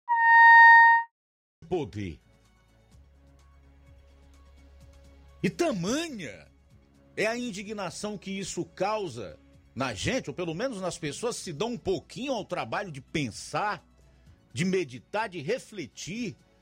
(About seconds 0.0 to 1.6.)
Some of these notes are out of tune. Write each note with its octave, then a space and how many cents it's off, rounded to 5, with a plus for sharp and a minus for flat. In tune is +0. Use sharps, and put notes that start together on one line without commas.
A#5 -15